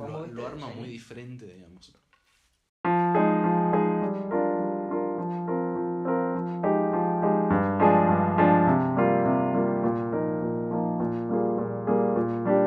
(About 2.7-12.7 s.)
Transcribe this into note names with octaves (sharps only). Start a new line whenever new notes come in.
F3
G#3 D#4 G#4
F3
G#3 D#4 G#4
G3
D4 F4 A#4
G3
D4 F4 A#4
F3
C4 F4 A#4
F3
C4 F4 A#4
F3
G#3 D#4 G4
F3
G#3 D#4 G4
G2
F3 G#3 D4 G#4
G2
F3 G#3 D4 G#4
C3
G3 A#3 F4
C3
G3 A#3 F4
A#2
F3 A#3 D#4 A#4
A#2
F3 A#3 D#4 A#4
A#2
G3 A#3 F4 G#4
A#2
G3 A#3 F4 G#4
A#2
G3 D4 G4